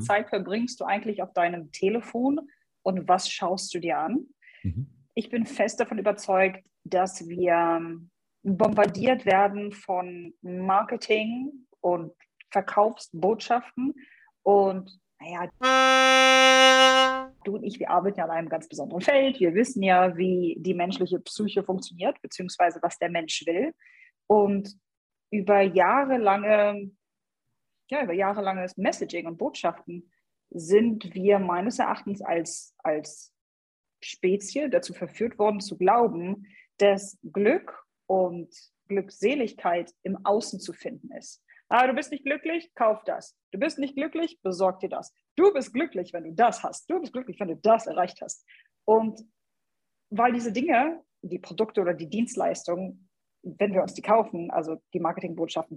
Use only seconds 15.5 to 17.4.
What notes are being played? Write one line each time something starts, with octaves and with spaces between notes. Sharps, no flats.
C4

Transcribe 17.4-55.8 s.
du und ich, wir arbeiten ja an einem ganz besonderen Feld. Wir wissen ja, wie die menschliche Psyche funktioniert, beziehungsweise was der Mensch will. Und über jahrelange, ja, über jahrelanges Messaging und Botschaften sind wir meines Erachtens als, als Spezie dazu verführt worden zu glauben, dass Glück und Glückseligkeit im Außen zu finden ist. Ah, du bist nicht glücklich, kauf das. Du bist nicht glücklich, besorg dir das. Du bist glücklich, wenn du das hast. Du bist glücklich, wenn du das erreicht hast. Und weil diese Dinge, die Produkte oder die Dienstleistungen, wenn wir uns die kaufen, also die Marketingbotschaften